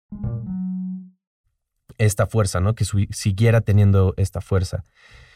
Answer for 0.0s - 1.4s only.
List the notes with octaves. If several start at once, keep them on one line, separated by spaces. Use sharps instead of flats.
G#3
A#2
G#3
F#3